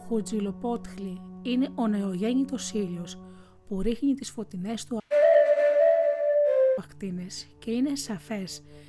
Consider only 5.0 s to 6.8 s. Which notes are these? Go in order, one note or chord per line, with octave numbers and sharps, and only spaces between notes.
D5
E5
D5
D5
D5
E5
D5
C5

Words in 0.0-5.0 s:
Χουτζιλοπότχλη είναι ο νεογέννητος ήλιος που ρίχνει τις φωτεινές του